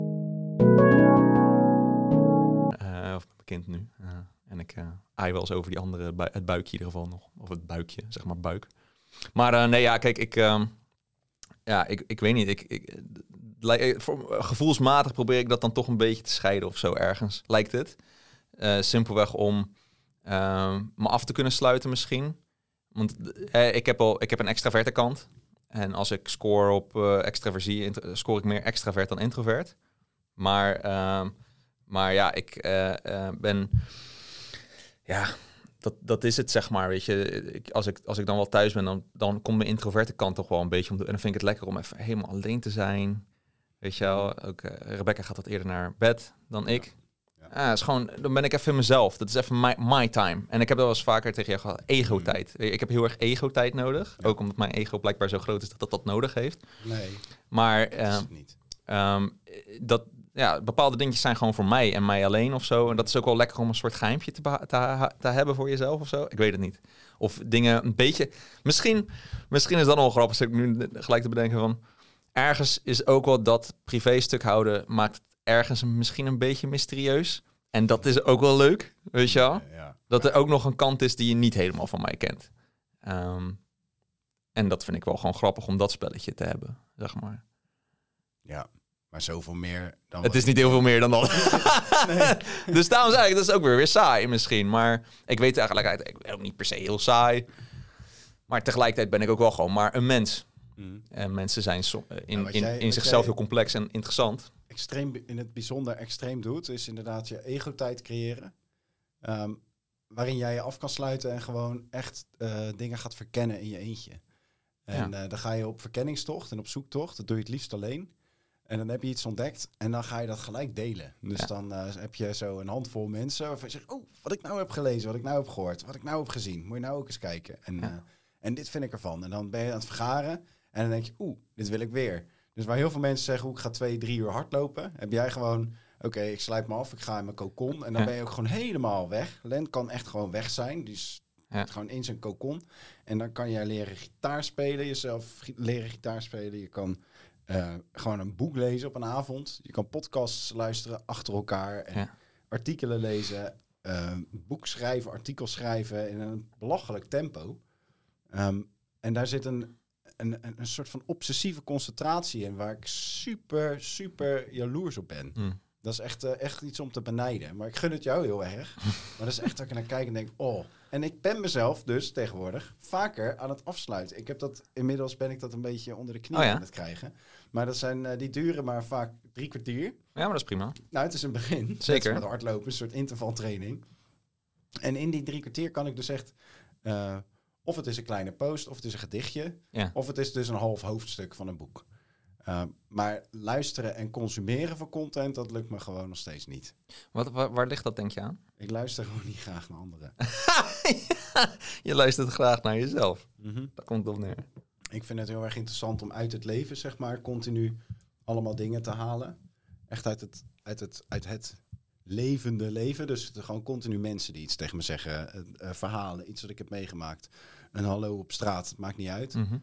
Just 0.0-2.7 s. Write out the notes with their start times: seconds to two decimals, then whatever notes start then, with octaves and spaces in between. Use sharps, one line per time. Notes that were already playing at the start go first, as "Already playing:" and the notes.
Already playing: D#3 G#3
0.60 B2 F#3 A3 B4
0.78 C#5
0.91 C#4
0.98 D#4
1.17 C#4
1.35 B3
2.11 D#3 A3 C#4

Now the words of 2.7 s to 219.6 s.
Eh, of met mijn kind nu. Eh, en ik aai wel eens over die andere, het buikje in ieder geval nog. Of het buikje, zeg maar buik. Maar nee, ja, kijk, ik, ehm, ja, ik, ik weet niet. Ik, ik, gevoelsmatig probeer ik dat dan toch een beetje te scheiden of zo ergens, lijkt het. Simpelweg om ehm, me af te kunnen sluiten misschien. Want eh, ik, heb al, ik heb een extraverte kant. En als ik score op eh, extraversie, int- score ik meer extravert dan introvert. Maar, ehm, maar ja, ik eh, eh, ben... Ja, dat, dat is het, zeg maar. Weet je, als, ik, als ik dan wel thuis ben, dan, dan komt mijn introverte kant toch wel een beetje om. En dan vind ik het lekker om even helemaal alleen te zijn. Weet je wel, ook eh, Rebecca gaat wat eerder naar bed dan ik. Ja. Ja. is gewoon, dan ben ik even mezelf. Dat is even my, my time. En ik heb dat wel eens vaker tegen jou gehad. Ego-tijd. Ik heb heel erg ego-tijd nodig. Ja. Ook omdat mijn ego blijkbaar zo groot is dat dat, dat nodig heeft. Nee, Maar dat is ehm, het niet. Ehm, dat, ja, bepaalde dingetjes zijn gewoon voor mij en mij alleen of zo. En dat is ook wel lekker om een soort geheimpje te, te, te hebben voor jezelf of zo. Ik weet het niet. Of dingen een beetje... Misschien, misschien is dat wel grappig, zit ik nu gelijk te bedenken van... Ergens is ook wel dat privé-stuk houden maakt het ergens misschien een beetje mysterieus. En dat is ook wel leuk, weet je wel? Ja. Dat er ook nog een kant is die je niet helemaal van mij kent. Ehm, en dat vind ik wel gewoon grappig om dat spelletje te hebben, zeg maar. ja, maar zoveel meer dan... Het is niet heel veel meer dan dat. dus daarom zeg ik, dat is ook weer, weer saai misschien. Maar ik weet eigenlijk, ik ben ook niet per se heel saai. Maar tegelijkertijd ben ik ook wel gewoon maar een mens. Mhm. En mensen zijn eh, in, in, jij- in wat zichzelf jij- heel complex en interessant. Extreem in het bijzonder extreem doet, is inderdaad je ego-tijd creëren. Ehm, waarin jij je af kan sluiten en gewoon echt eh, dingen gaat verkennen in je eentje. En eh, dan ga je op verkenningstocht en op zoektocht. Dat doe je het liefst alleen. En dan heb je iets ontdekt en dan ga je dat gelijk delen. Dus Ja. dan eh, heb je zo een handvol mensen waarvan je zegt... oh, wat ik nou heb gelezen, wat ik nou heb gehoord, wat ik nou heb gezien. Moet je nou ook eens kijken. En, Ja. en dit vind ik ervan. En dan ben je aan het vergaren en dan denk je... oeh, dit wil ik weer. Dus waar heel veel mensen zeggen... ik ga twee, drie uur hardlopen... heb jij gewoon... oké, ik sluit me af, ik ga in mijn kokon... en dan Ja. ben je ook gewoon helemaal weg. Len kan echt gewoon weg zijn. Ja. gewoon in zijn kokon. En dan kan jij leren gitaar spelen, jezelf leren gitaar spelen. Je kan eh, gewoon een boek lezen op een avond. Je kan podcasts luisteren achter elkaar. En Ja. artikelen lezen. eh, boek schrijven, artikels schrijven in een belachelijk tempo. Ehm, en daar zit een, een, een, soort van obsessieve concentratie in... waar ik super, super jaloers op ben. Mm. Dat is echt, eh, echt iets om te benijden. Maar ik gun het jou heel erg. Maar dat is echt dat ik naar kijk en denk, oh. En ik ben mezelf dus tegenwoordig vaker aan het afsluiten. Ik heb dat, inmiddels ben ik dat een beetje onder de knie Oh ja? aan het krijgen. Maar dat zijn, eh, die duren maar vaak drie kwartier. Ja, maar dat is prima. Nou, het is een begin. Zeker. Met hardlopen, een soort intervaltraining. En in die drie kwartier kan ik dus echt... eh, of het is een kleine post, of het is een gedichtje... Ja. of het is dus een half hoofdstuk van een boek. Eh, maar luisteren en consumeren van content, dat lukt me gewoon nog steeds niet. Wat, waar, waar ligt dat, denk je aan? Ik luister gewoon niet graag naar anderen. Je luistert graag naar jezelf. Daar komt het op neer. Ik vind het heel erg interessant om uit het leven, zeg maar, continu allemaal dingen te halen. Echt uit het, uit het, uit het levende leven. Dus gewoon continu mensen die iets tegen me zeggen. eh, verhalen, iets wat ik heb meegemaakt. Een hallo op straat, maakt niet uit.